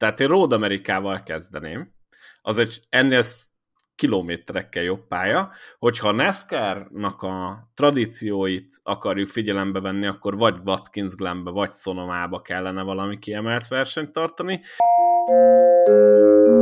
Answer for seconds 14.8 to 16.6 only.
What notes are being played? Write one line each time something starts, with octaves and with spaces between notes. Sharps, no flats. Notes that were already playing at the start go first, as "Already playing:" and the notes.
Already playing: F5 A#5
F4
A#3 C5 F5
F4
G#3 G#4 C5
D#4
A#3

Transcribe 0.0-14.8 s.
Tehát én Road Amerikával kezdeném. Az egy ennél kilométerekkel jobb pálya, hogyha a NASCAR-nak a tradícióit akarjuk figyelembe venni, akkor vagy Watkins Glenbe, vagy Sonomába kellene valami kiemelt versenyt tartani,